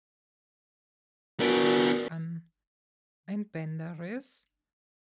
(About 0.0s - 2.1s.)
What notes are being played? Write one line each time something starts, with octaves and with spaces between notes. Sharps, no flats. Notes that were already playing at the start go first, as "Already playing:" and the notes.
B3 D4 F#4 A#4 D7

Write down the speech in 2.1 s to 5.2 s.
an. Ein Bänderriss?